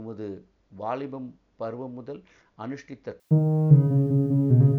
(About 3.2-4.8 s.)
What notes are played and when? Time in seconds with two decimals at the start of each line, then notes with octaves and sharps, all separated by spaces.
3.31 D#3
3.70 C#3
3.90 C#3
4.10 C#3
4.30 C#3
4.50 B2
4.60 C#3